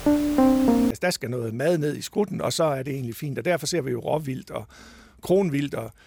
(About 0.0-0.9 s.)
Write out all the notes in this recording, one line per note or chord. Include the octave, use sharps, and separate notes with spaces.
D4
C4
A#3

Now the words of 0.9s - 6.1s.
Altså, der skal noget mad ned i skrutten, og så er det egentlig fint. Og derfor ser vi jo råvildt og kronvildt, og